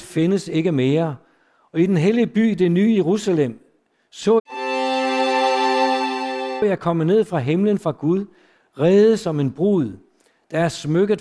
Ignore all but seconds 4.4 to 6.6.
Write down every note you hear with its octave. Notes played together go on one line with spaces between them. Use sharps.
C4 G4 A5